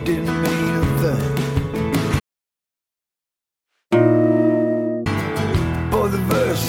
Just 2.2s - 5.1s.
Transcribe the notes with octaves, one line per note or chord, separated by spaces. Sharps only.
A#2 D#4 E4 D#5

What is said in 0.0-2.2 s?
didn't mean a thing.